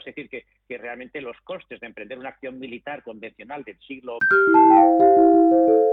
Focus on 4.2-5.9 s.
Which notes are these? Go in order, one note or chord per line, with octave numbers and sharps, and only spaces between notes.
G6
G4 F6
E4
A5
E4 G5
C5 F5
G4 F5
E4
E4
C5
A4